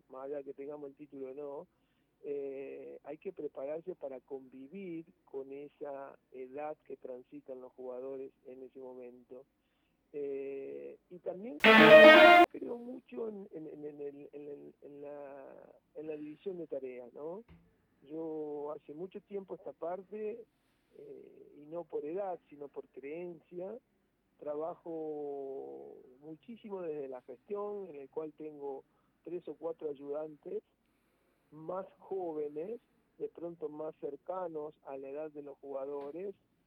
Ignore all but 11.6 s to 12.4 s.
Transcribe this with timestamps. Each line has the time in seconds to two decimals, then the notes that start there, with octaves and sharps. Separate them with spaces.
11.65 A3
11.77 D#3
11.91 D#5
12.04 D#4
12.16 F4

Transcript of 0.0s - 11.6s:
más allá que tengamos el título o no, eh, hay que prepararse para convivir con esa edad que transitan los jugadores en ese momento. Eh, y también